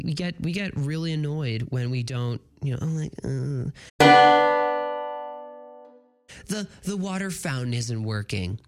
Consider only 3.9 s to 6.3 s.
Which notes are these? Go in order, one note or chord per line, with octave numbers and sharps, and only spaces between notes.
B3 D4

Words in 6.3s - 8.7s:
the the water fountain isn't working.